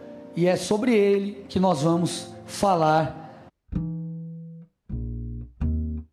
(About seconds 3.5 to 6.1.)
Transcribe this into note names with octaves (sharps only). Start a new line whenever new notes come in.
E3 D#4
A#1 E4
D#2 C4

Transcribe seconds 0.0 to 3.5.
e é sobre ele que nós vamos falar